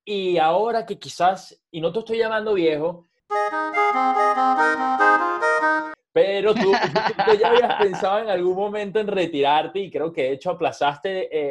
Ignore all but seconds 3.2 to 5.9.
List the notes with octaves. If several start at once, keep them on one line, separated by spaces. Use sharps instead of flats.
G#4 D#5
D#4
G#4 F5
C4
G#4 D#5
C4
D#4 A#4 D#5
C4
D#4 G#4 C5
F4
A#4 D#5
D#4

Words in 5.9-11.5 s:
pero tú, ya habías pensado en algún momento en retirarte y creo que de hecho aplazaste eh,